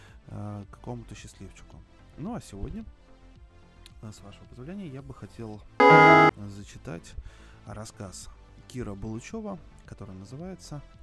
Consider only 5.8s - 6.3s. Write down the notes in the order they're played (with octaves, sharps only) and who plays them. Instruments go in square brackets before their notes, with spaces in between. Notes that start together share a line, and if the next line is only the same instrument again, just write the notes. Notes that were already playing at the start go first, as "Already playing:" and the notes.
Already playing: [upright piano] B3 C#4 [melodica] G#4
[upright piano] D#3
E4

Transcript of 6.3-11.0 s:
зачитать рассказ Кира Булычева, который называется